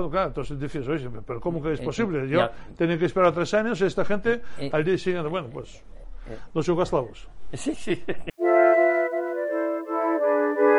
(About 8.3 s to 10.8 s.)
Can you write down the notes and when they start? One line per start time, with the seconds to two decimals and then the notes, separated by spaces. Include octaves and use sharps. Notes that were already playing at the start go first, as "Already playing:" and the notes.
8.39 F4 A4 C5 E5
8.75 F4 B4
9.11 F4 E5
9.15 B4
9.23 E5
9.35 D5
9.47 E4 A4 C5
9.82 E4 A4 C5 D5
10.18 D4 G#4 B4
10.54 D4 G#4 B4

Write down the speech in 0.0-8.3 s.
todo, entonces dices, oye, pero ¿cómo que es Eh, posible? eh, Yo tenía que esperar tres años y esta gente Eh, al día siguiente, bueno, pues los yugoslavos, Sí, sí.